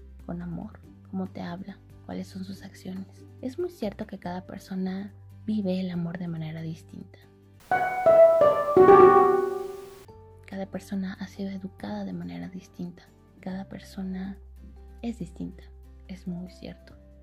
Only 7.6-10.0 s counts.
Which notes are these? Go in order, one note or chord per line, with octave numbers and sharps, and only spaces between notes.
F#5
E5
D5
F#4
G4
F#4